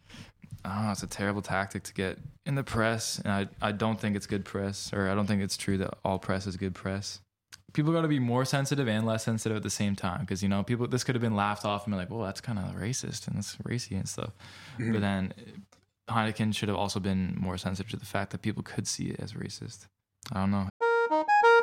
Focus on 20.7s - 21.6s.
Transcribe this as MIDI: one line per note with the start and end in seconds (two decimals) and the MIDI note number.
20.81 21.05 70
21.10 21.21 63
21.28 21.40 80
21.43 21.59 70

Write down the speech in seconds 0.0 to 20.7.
Oh, it's a terrible tactic to get in the press, and I I don't think it's good press, or I don't think it's true that all press is good press. People got to be more sensitive and less sensitive at the same time, because you know people this could have been laughed off and be like, "Well, that's kind of racist and that's racy and stuff," Mm-hmm. but then Heineken should have also been more sensitive to the fact that people could see it as racist. I don't know.